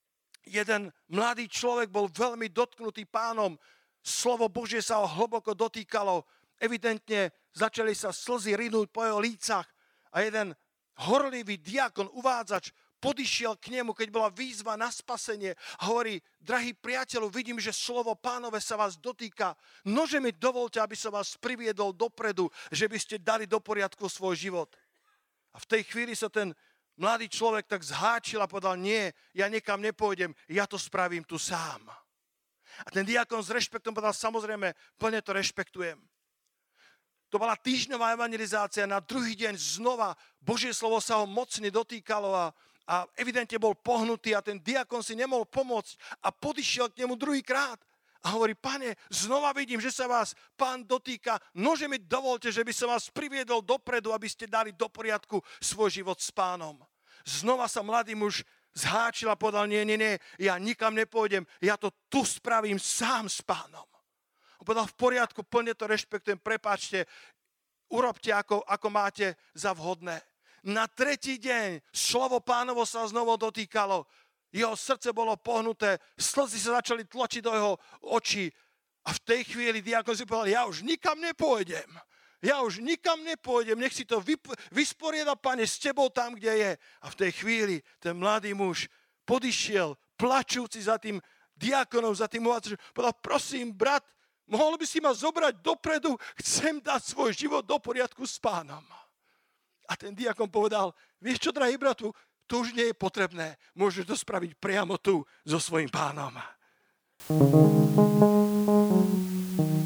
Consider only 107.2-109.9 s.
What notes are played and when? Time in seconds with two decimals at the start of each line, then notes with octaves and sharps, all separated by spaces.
107.30 D#3
107.41 C#3
107.53 D#3
107.64 G#3
107.98 G#3
108.21 G#3
108.68 G#3
108.90 F#3
109.59 D#3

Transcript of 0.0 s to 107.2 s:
jeden mladý človek bol veľmi dotknutý pánom, slovo Božie sa ho hlboko dotýkalo, evidentne začali sa slzy rinúť po jeho lícach a jeden horlivý diakon, uvádzač, podišiel k nemu, keď bola výzva na spasenie hovorí, drahý priateľu, vidím, že slovo pánové sa vás dotýka. Nože mi dovolte, aby som vás priviedol dopredu, že by ste dali do poriadku svoj život. A v tej chvíli sa ten mladý človek tak zháčil a povedal, nie, ja niekam nepôjdem, ja to spravím tu sám. A ten diakon s rešpektom povedal, samozrejme, plne to rešpektujem. To bola týždňová evangelizácia, na druhý deň znova Božie slovo sa ho mocne dotýkalo a a evidentne bol pohnutý a ten diakon si nemohol pomôcť a podišiel k nemu druhýkrát. A hovorí, pane, znova vidím, že sa vás pán dotýka, nože mi dovolte, že by som vás priviedol dopredu, aby ste dali do poriadku svoj život s pánom. Znova sa mladý muž zháčil a povedal, nie, nie, nie, ja nikam nepôjdem, ja to tu spravím sám s pánom. On povedal, v poriadku, plne to rešpektujem, prepáčte, urobte, ako, ako máte za vhodné na tretí deň slovo pánovo sa znovu dotýkalo. Jeho srdce bolo pohnuté, slzy sa začali tločiť do jeho očí. A v tej chvíli diakon si povedal, ja už nikam nepôjdem. Ja už nikam nepôjdem, nech si to vysporiada, pane, s tebou tam, kde je. A v tej chvíli ten mladý muž podišiel, plačúci za tým diakonom, za tým uvádzačom, povedal, prosím, brat, mohol by si ma zobrať dopredu, chcem dať svoj život do poriadku s pánom. A ten diakon povedal, vieš čo, drahý bratu, to už nie je potrebné. Môžeš to spraviť priamo tu so svojím pánom.